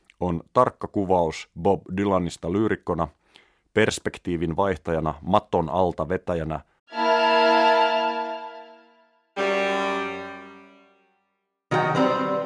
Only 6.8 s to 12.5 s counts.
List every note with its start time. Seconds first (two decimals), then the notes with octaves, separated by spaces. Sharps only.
6.92 A#3 E4 A5 F6 G#6
9.37 F#2 G3
11.71 D#3 F#3 F#4 A#4 G5
11.95 G3 C4 B4 C5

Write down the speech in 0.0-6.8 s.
on tarkka kuvaus Bob Dylanista lyyrikkona– perspektiivin vaihtajana, maton alta vetäjänä,